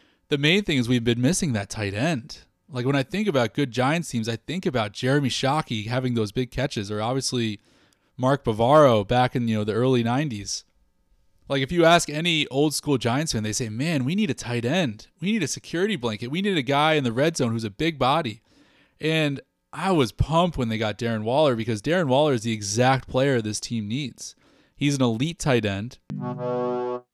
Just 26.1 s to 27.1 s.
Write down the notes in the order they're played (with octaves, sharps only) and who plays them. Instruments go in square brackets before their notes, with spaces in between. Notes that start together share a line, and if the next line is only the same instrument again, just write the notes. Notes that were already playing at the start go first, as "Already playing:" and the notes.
Already playing: [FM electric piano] D3 G3 B3
[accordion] B2
B2